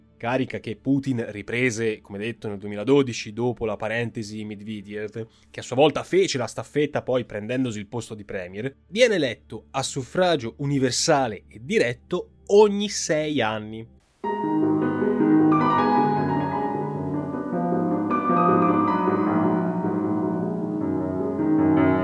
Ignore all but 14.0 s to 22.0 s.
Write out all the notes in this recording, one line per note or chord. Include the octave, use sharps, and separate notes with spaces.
G#3 A#5
D#3
G#2
B3
G#3
D#3
G#2
D6
B3 B5
A#5
G#3 G#5
D3
F#2 G#5
A#5
D4 G#5
B5
G#3 A#5
D3
F#2
D4
B3
F3
G#2
D4
B3 D6
F3
D#6
G#2
D6
D4
F#3 B5
G#2
A#1
A#1
F#3
G#2
A#1
A#1
G#3
D#3
F#2
F#2
G#3
D#3
F#2
F#2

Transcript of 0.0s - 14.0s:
carica che Putin riprese, come detto, nel 2012 dopo la parentesi Medvedev, che a sua volta fece la staffetta poi prendendosi il posto di premier, viene eletto a suffragio universale e diretto ogni sei anni.